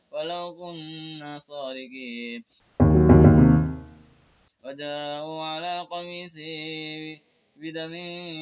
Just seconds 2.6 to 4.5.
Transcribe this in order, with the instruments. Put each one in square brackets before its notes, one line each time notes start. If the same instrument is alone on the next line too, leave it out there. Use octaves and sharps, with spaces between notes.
[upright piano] D#2
F#3
D#2
D#2
C3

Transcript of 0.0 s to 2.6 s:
ولو كنا صادقين.